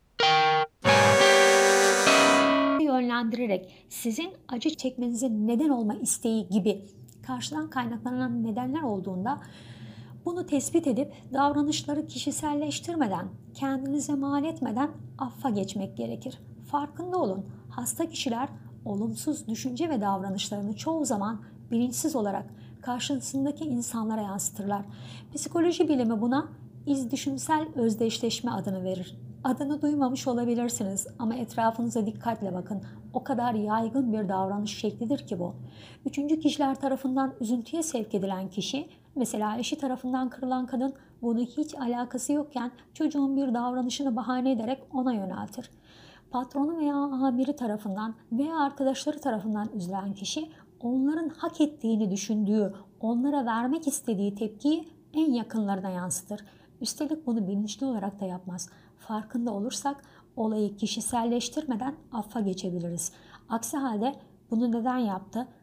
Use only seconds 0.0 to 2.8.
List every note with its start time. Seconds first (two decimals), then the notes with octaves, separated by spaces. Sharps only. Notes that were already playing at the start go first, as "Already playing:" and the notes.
0.20 A#4 G5
0.85 B1 G#2 G3 A#3 B3 C#5 G#5
1.21 G4
2.07 C#4 D#5 E5 B5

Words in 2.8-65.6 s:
yönlendirerek sizin acı çekmenize neden olma isteği gibi karşıdan kaynaklanan nedenler olduğunda bunu tespit edip davranışları kişiselleştirmeden, kendinize mal etmeden affa geçmek gerekir. Farkında olun. Hasta kişiler olumsuz düşünce ve davranışlarını çoğu zaman bilinçsiz olarak karşısındaki insanlara yansıtırlar. Psikoloji bilimi buna iz düşünsel özdeşleşme adını verir. Adını duymamış olabilirsiniz ama etrafınıza dikkatle bakın. O kadar yaygın bir davranış şeklidir ki bu. Üçüncü kişiler tarafından üzüntüye sevk edilen kişi, mesela eşi tarafından kırılan kadın bunu hiç alakası yokken çocuğun bir davranışını bahane ederek ona yöneltir. Patronu veya amiri tarafından veya arkadaşları tarafından üzülen kişi onların hak ettiğini düşündüğü, onlara vermek istediği tepkiyi en yakınlarına yansıtır. Üstelik bunu bilinçli olarak da yapmaz. Farkında olursak olayı kişiselleştirmeden affa geçebiliriz. Aksi halde bunu neden yaptı,